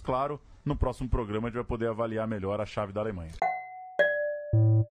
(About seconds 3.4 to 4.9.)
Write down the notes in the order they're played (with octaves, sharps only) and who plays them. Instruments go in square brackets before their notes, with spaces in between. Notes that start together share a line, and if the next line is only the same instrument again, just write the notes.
[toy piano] F#5
D5
[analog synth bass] A2